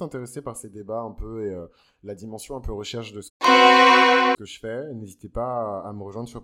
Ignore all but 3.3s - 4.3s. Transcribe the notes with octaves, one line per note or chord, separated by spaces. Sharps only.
C4 F#4 B4 C6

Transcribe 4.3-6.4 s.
que je fais, n'hésitez pas à, me rejoindre sur